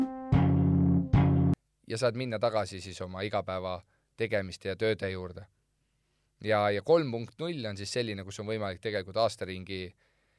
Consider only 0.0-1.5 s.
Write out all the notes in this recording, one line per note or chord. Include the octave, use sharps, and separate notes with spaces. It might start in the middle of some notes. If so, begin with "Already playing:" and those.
Already playing: C4
F2 C#3
F2 C#3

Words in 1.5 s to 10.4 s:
ja saad minna tagasi siis oma igapäeva tegemiste ja tööde juurde. ja, ja kolm punkt null on siis selline, kus on võimalik tegelikult aastaringi,